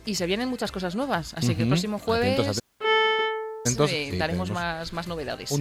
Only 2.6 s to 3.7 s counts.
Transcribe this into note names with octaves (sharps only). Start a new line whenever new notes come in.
A4